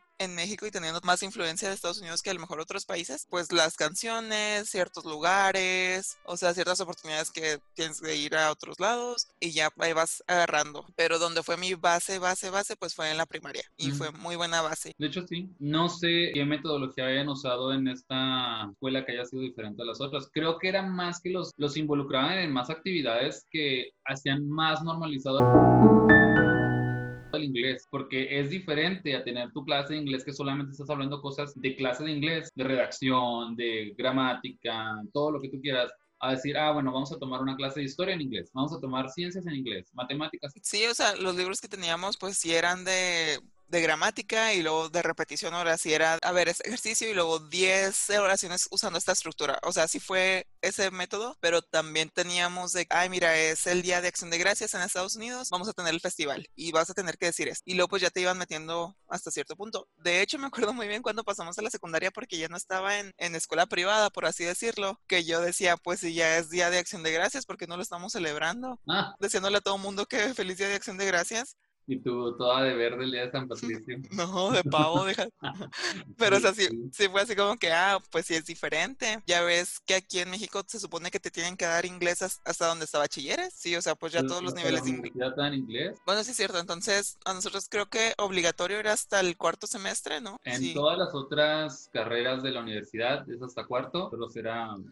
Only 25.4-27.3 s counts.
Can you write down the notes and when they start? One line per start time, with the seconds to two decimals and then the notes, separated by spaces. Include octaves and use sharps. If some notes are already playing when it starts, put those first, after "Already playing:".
Already playing: B2
25.54 B1
25.82 A3
26.09 B1 A6
26.36 B2 F#6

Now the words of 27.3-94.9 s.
el inglés, porque es diferente a tener tu clase de inglés que solamente estás hablando cosas de de inglés, de redacción, de gramática, todo lo que tú quieras a decir, ah, bueno, vamos a tomar una clase de historia en inglés, vamos a tomar ciencias en inglés, matemáticas. Sí, o sea, los libros que teníamos, pues sí eran de de gramática y luego de repetición ahora sí era, a ver, ese ejercicio y luego 10 oraciones usando esta estructura. O sea, sí fue ese método, pero también teníamos de, ay, mira, es el Día de Acción de Gracias en Estados Unidos, vamos a tener el festival y vas a tener que decir eso. Y luego pues ya te iban metiendo hasta cierto punto. De hecho, me acuerdo muy bien cuando pasamos a la secundaria porque ya no estaba en, en escuela privada, por así decirlo, que yo decía, pues si ya es Día de Acción de Gracias, porque no lo estamos celebrando? Ah. Diciéndole a todo mundo que feliz Día de Acción de Gracias. Y tú toda de verde el día de San Patricio. No, de pavo, deja. Pero o sea, sí, sí fue así como que, ah, pues sí es diferente. Ya ves que aquí en México se supone que te tienen que dar inglés has- hasta donde está bachilleres. Sí, o sea, pues ya todos los niveles de inglés. ¿Ya en inglés? Bueno, sí es cierto. Entonces, a nosotros creo que obligatorio era hasta el cuarto semestre, ¿no? En sí, todas las otras carreras de la universidad es hasta cuarto, pero será...